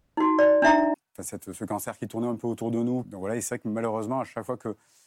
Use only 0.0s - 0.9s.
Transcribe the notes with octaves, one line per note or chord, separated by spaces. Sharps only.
D#4 F#4
D5
D4 D#4 E5 A#5